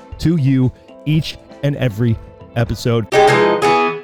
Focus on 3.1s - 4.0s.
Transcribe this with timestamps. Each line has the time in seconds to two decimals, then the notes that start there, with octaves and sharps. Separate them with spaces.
3.12 G#3 D#4 G4
3.27 E3 F3 G#3 D#4
3.62 E3 B3 G#4